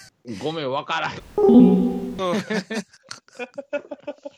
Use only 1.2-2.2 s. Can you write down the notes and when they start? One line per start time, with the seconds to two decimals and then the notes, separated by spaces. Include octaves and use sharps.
1.38 G#4
1.43 G4
1.49 A#3
1.54 B3
1.60 F#3